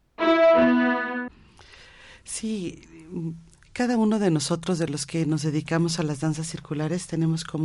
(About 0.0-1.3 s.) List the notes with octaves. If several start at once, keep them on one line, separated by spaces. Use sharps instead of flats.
E4
B3